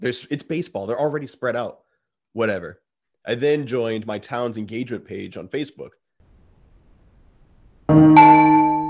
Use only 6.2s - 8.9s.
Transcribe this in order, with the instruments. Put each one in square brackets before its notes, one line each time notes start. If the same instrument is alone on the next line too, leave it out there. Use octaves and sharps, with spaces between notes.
[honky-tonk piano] D#3
[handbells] A5